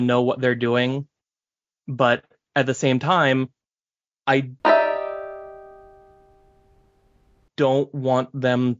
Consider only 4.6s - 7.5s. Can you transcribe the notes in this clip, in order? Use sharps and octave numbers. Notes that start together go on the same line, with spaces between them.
D#4 G4 D5 E5